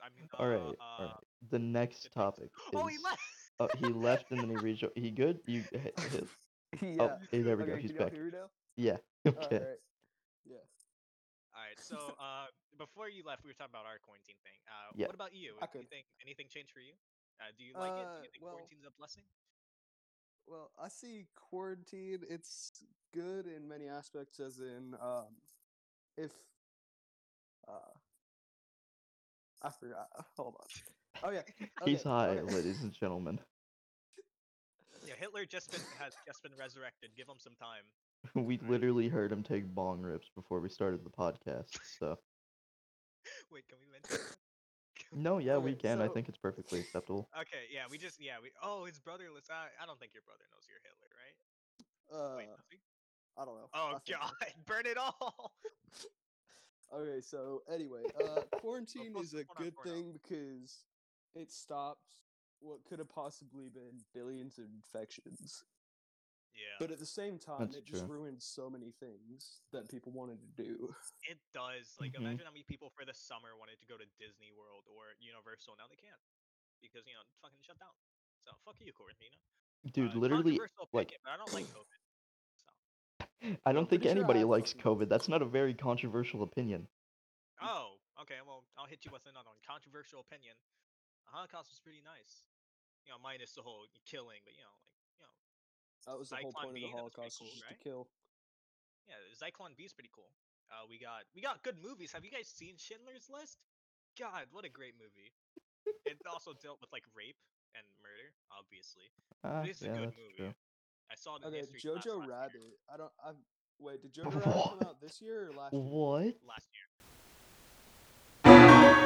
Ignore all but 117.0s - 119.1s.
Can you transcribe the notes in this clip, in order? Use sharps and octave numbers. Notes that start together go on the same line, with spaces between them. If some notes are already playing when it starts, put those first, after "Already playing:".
D2 B2 B3 F4 C#5 D#6
D#4 C#6 G6
C#5